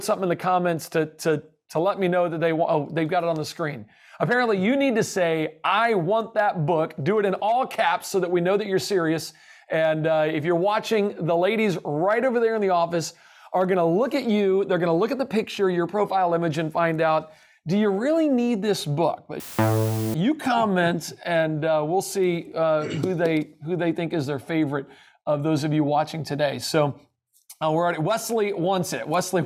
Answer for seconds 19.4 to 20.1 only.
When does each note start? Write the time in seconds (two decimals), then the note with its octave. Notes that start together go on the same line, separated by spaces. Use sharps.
19.59 A2